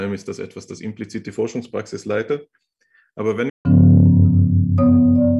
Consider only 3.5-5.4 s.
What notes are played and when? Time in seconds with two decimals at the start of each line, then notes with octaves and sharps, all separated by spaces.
3.65 G2 C#3 F3 B3 C#4
4.06 F#2
4.25 B2
4.78 B3 C#5 D#6
5.15 D5